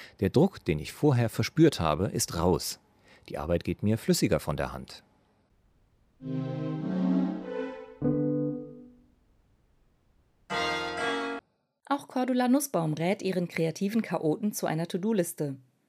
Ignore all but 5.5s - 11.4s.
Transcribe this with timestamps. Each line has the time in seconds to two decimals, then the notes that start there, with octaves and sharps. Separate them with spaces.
6.19 C3 D#3 C4
6.75 F#3 A3 C4 C#4 D#4
7.38 C4 A4 B4
8.02 D3 B3
10.50 F2 D#3 F3 D#4 F5
10.97 A#3 C#4 E4 F#4